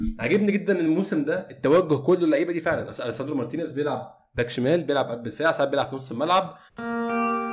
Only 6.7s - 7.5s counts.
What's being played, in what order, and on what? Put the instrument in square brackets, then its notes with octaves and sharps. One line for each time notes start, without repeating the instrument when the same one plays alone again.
[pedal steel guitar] A#3
G4